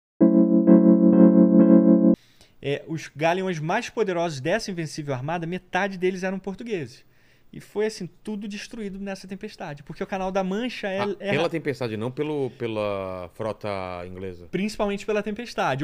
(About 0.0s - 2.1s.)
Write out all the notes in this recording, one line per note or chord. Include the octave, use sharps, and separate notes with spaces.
F#3 A3 C#4 E4 C5
F#3 A3 C#4 E4 C5
F#3 A3 C#4 E4 C5
F#3 A3 C#4 E4 C5